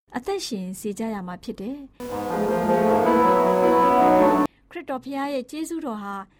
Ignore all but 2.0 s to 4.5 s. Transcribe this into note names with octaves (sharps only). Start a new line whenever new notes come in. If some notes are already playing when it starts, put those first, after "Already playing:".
Already playing: B3
G#2
F3 G#3
A3
F3 A#3
G#3
F3
A3
G#2
A#3
B3 E4
F#3
F#3
B3 E4
B3 C#4
F#3 D#4
A3 D4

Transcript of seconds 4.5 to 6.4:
ခခရစ်တော်ဖခင်ရဲ့ကျေးဇူးတော်ဟာ